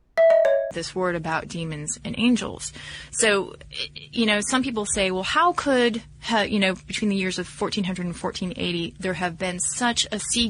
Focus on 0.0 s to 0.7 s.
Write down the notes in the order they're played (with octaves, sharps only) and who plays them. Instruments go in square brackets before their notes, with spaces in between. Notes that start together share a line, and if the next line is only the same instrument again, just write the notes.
[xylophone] E5
D#5
C#5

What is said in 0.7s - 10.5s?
this word about demons and angels. So, you know, some people say, well, how could, you know, between the years of 1400 and 1480, there have been such a sea